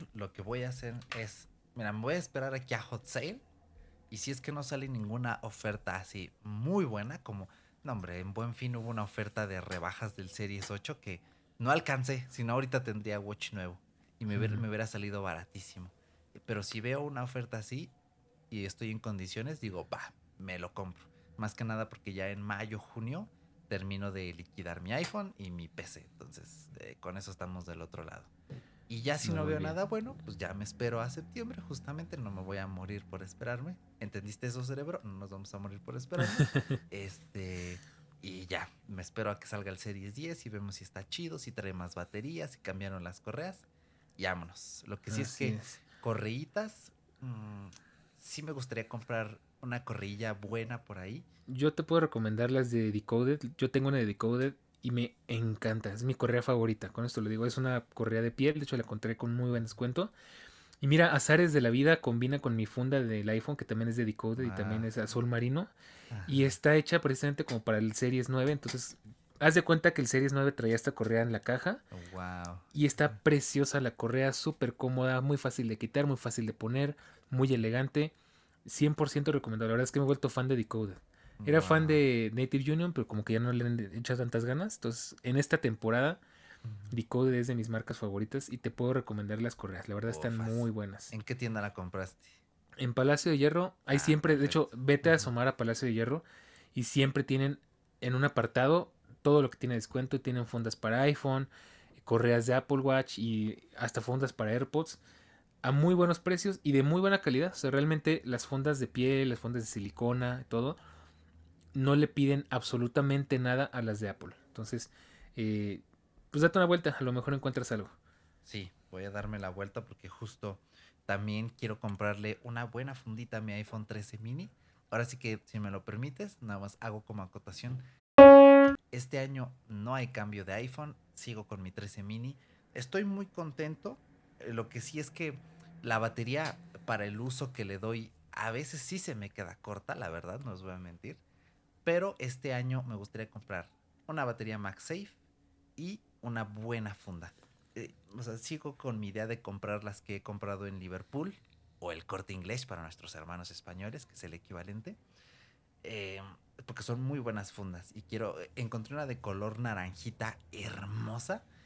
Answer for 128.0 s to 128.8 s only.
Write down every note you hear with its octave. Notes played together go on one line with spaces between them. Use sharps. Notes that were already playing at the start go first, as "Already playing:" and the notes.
C#4